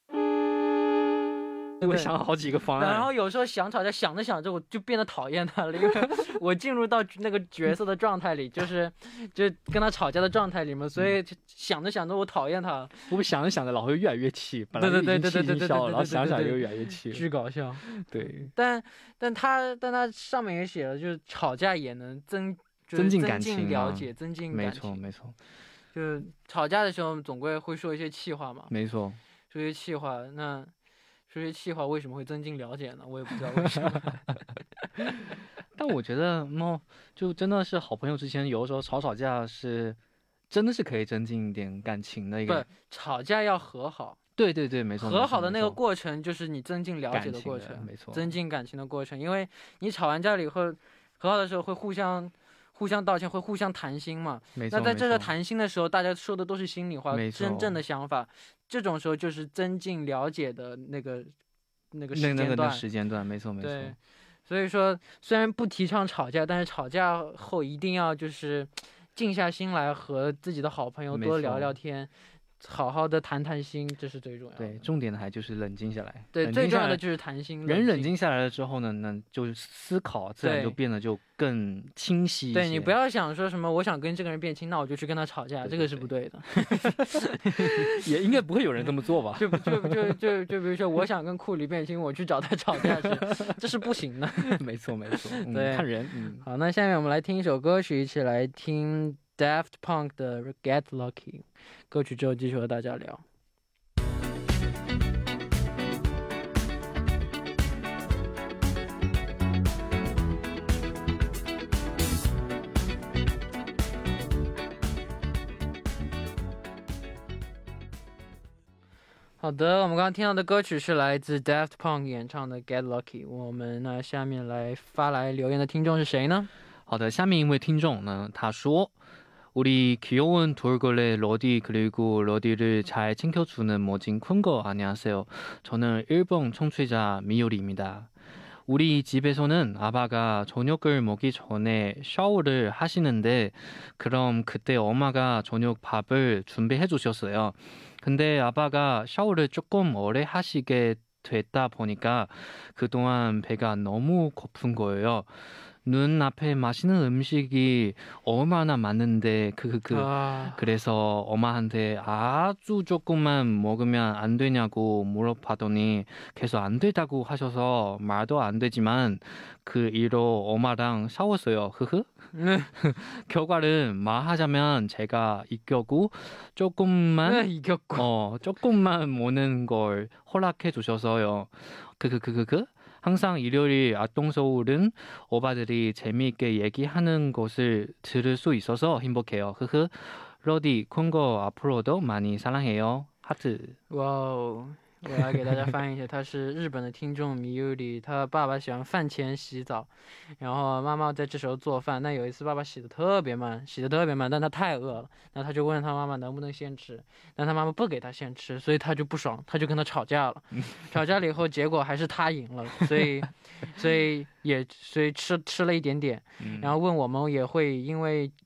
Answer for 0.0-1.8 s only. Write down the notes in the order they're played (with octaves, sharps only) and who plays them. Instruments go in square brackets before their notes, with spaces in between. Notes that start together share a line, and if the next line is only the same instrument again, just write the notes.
[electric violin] D4 G#4